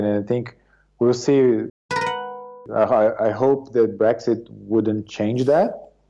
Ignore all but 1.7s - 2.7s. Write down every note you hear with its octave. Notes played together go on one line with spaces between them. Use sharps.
B4
A#4
B4
F#5